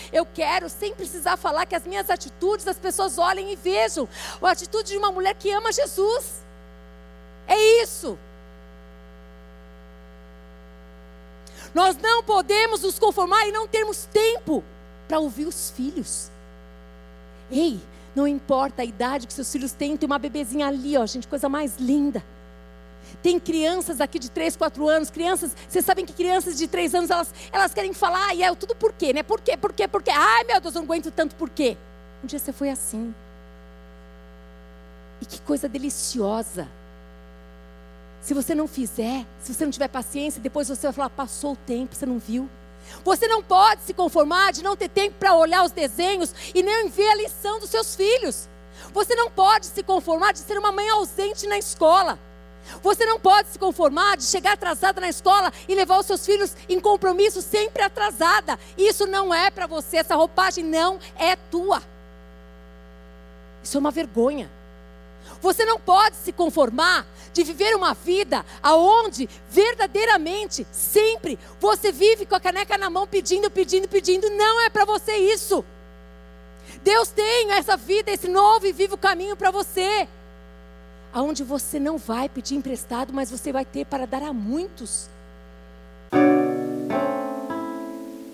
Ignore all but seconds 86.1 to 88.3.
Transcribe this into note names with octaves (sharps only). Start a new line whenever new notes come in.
B2 D3 C#5 D5
A3 C4 C#4
E4